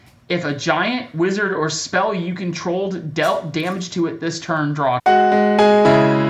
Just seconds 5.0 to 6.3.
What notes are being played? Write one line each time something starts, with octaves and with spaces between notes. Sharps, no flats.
G#3 F#4 F#5
G#3
G#3 G#4 G#5
C#3 E4 E5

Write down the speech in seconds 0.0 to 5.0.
If a giant wizard or spell you controlled dealt damage to it this turn, draw